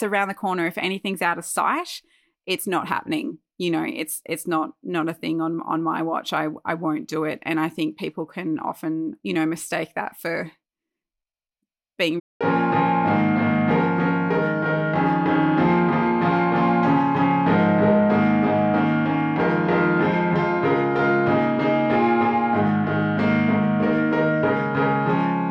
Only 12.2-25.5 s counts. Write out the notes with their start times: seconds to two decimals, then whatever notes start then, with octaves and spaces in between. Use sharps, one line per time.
12.41 A#2 F3 C#4 A#4
12.72 A#2 F3 C#4 A#4
13.04 G#2 D#3 A#3
13.36 G#2 D#3 A#3
13.68 F3 C#4 A#4
13.98 F3 C#4 A#4
14.30 D#3 G#3 D#4 A#4
14.62 D#3 G#3 D#4 A#4
14.94 F2 D#3 C#4 G#4
15.26 F2 D#3 C#4 G#4
15.57 F2 F3 A#3 F4 G#4
15.89 F2 F3 A#3 F4 G#4
16.21 A#2 F3 A#3 C#4 F4
16.52 A#2 F3 A#3 C#4 F4
16.83 C#3 F3 C#4
17.15 C#3 F3 C#4
17.46 G#2 F3 G#3 D#4 A#4
17.79 G#2 F3 G#3 D#4 A#4
18.10 G#2 D#3 A#3 D#4 G#4
18.42 G#2 D#3 A#3 D#4 G#4
18.74 D#3 A#3 C#4
19.05 D#3 A#3 C#4
19.36 F2 D#3 G#3 F4 A#4
19.68 F2 D#3 G#3 F4 A#4
19.99 F2 F3 G#3 F4
20.31 F2 F3 G#3 F4
20.63 C#3 G#3 F4 A#4
20.95 C#3 G#3 F4 A#4
21.26 C#3 A#3 D#4 G#4
21.58 C#3 A#3 D#4 G#4
21.90 A#2 A#3 F4 G#4
22.21 A#2 A#3 F4 G#4
22.53 G#2 D#3 G#3
22.84 G#2 D#3 G#3
23.17 G#2 D#3 A#3
23.48 G#2 D#3 A#3
23.80 D#3 A#3 D#4 A#4
24.11 D#3 A#3 D#4 A#4
24.43 C#3 G#3 C#4 A#4
24.75 C#3 G#3 C#4 A#4
25.06 F3 G#3 C#4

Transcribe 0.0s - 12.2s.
around the corner if anything's out of sight it's not happening. You know it's it's not not a thing on on my watch. I i won't do it. And i think people can often you know mistake that for being